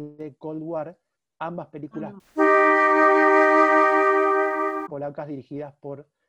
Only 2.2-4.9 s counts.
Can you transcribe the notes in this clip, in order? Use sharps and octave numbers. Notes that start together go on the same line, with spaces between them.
D#4 G4